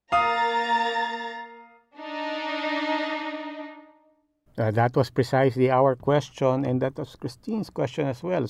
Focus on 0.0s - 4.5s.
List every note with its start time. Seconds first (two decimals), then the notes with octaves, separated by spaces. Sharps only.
0.12 A#3 F5 A#5 D#6 A6
1.98 D4 D#4